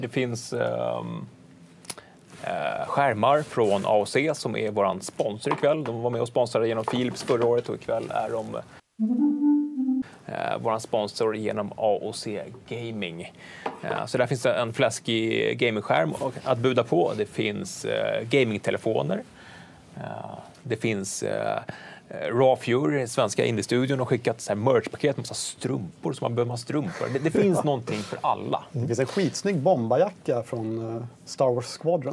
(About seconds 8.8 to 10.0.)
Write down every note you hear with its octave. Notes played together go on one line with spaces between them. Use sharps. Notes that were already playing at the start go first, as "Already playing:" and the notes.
A3
B3
D4
D4
C4
C4